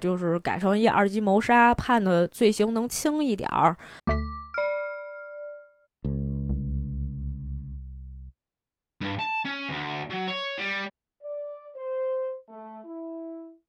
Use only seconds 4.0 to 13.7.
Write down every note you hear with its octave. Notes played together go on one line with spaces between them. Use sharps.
D2 A3 D6 B6
D5 F6
C#2
C2
G2
A5
C#4
D2
F#3
C#5
G3
D5
C5
A3
E4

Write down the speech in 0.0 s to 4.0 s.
就是改成一二级谋杀，判的罪行能轻一点儿。”